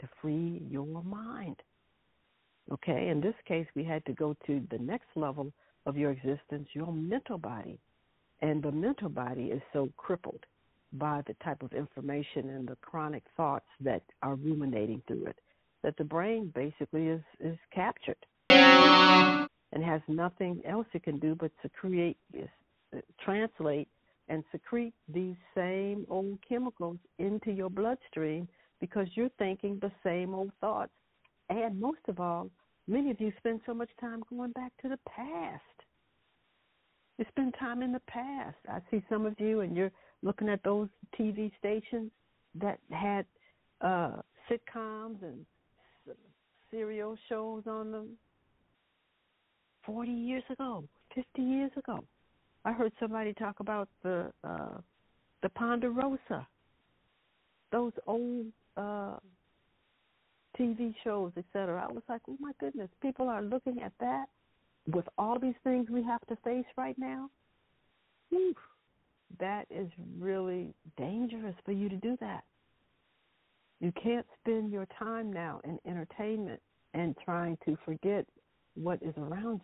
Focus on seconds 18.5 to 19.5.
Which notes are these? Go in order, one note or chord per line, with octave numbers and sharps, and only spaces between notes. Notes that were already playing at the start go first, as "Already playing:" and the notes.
Already playing: F#3 C4 C#4
D4